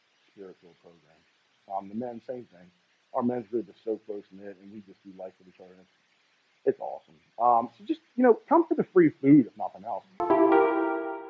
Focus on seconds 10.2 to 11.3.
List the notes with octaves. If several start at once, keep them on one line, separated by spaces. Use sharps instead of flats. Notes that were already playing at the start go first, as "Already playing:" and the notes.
Already playing: F4 A4
E4 G4
G4 A#4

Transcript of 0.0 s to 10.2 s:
spiritual program. Um, the men, same thing. Our men's group is so close knit, and we just do life with each other. It's, it's awesome. Um, so just you know, come for the free food if nothing else.